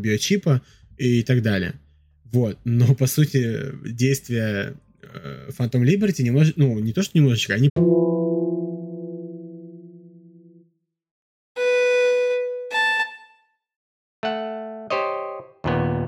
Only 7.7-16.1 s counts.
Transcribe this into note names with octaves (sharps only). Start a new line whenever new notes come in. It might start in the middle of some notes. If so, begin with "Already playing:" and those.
E3 F3
B4
A5
A3 F#5
G4 C5 C#5 D#5
D#2 A#2 B3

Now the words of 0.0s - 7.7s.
биочипа и так далее. Вот, но по сути действия э, Phantom Liberty немножечко, ну, не то что немножечко, они